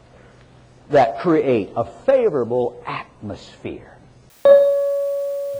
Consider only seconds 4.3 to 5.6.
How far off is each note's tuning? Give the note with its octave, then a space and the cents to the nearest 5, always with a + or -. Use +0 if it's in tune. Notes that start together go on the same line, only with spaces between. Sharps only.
C#5 +25